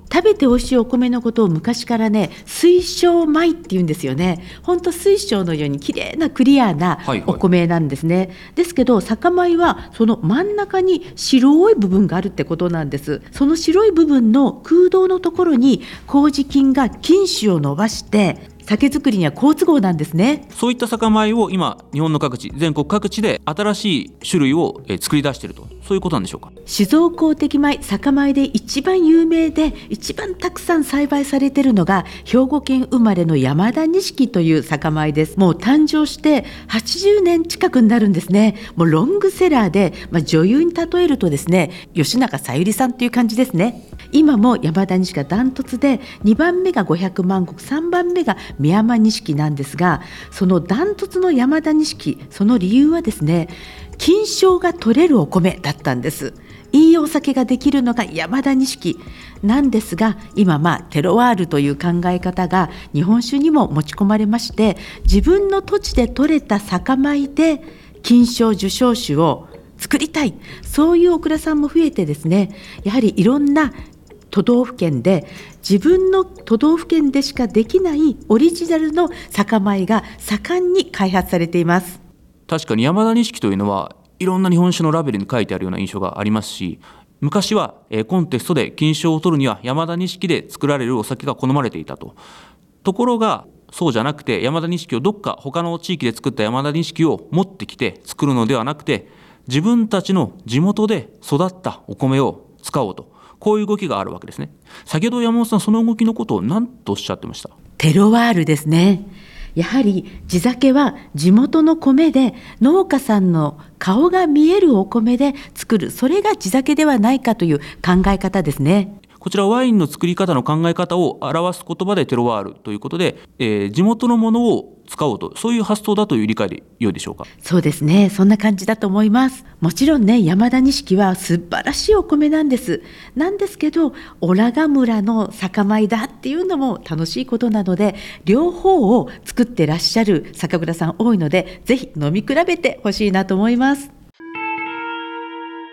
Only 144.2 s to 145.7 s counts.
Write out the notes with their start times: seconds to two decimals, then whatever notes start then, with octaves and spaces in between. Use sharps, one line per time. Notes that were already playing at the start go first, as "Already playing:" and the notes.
Already playing: E4
144.35 A4
144.58 A4
144.66 A#4